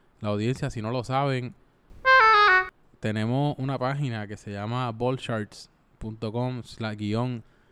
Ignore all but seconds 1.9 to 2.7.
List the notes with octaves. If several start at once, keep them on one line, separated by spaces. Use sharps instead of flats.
C5
A4
G#4
F#4